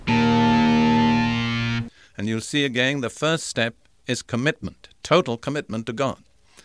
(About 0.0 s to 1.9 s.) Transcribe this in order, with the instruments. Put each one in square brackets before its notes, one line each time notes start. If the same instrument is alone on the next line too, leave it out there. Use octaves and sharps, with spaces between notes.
[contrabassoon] D#2 [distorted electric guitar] A#2 [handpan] A#3 [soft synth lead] A5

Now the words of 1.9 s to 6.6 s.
And you'll see again the first step is commitment, total commitment to God.